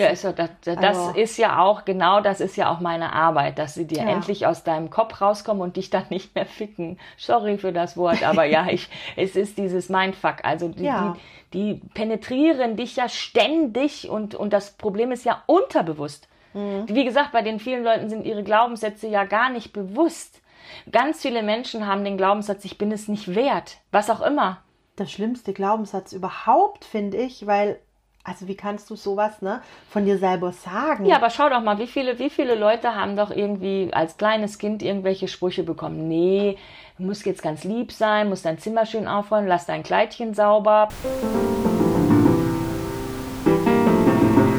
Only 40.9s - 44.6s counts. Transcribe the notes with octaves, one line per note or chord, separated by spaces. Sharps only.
C4
A3 C4
G3 A#3
F3 A3
E3 G3
D3 F3
A#2 D3
C3 E3
E3 G3
G3 A#3
F3 A3
A2 C3
A2 C3
A2 C3